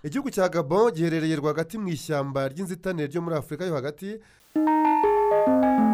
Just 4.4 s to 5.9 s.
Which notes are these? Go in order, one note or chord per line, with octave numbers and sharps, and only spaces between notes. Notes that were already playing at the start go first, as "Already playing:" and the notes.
D#4
A#5
A5
G#4
A5
D#5
C4
G#5
A3